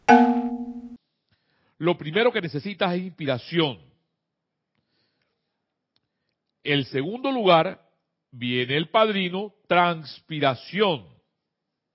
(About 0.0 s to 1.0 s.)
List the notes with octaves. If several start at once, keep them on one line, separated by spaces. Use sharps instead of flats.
A#3 B3 A#4 F5 F#5 G#5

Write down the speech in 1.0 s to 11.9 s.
Lo primero que necesitas es inspiración. El segundo lugar viene el padrino, transpiración.